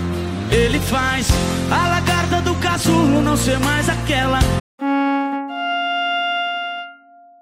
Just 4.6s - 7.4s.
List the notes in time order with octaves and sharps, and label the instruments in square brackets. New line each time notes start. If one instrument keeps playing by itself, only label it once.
[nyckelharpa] C#4
F5